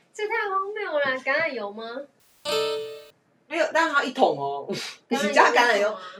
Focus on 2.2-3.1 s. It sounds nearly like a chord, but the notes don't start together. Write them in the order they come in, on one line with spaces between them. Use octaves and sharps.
D4 D#4 A4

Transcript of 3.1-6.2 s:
没有，但是它一桶哦，你加橄榄油，